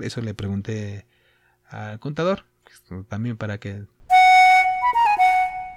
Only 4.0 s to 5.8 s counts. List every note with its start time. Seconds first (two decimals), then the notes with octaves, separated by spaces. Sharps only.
4.11 F#5
4.82 B5
4.94 A#5
5.06 G#5
5.18 F#5